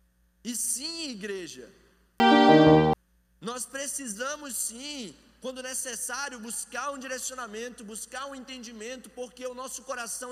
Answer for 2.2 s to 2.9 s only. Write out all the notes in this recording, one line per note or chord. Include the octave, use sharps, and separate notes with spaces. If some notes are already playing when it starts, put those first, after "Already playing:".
Already playing: A#3 G4
D4
D#3
D#2